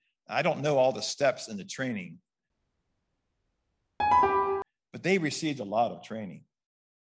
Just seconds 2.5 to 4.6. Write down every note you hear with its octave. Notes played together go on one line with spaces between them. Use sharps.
G#5
B5
G4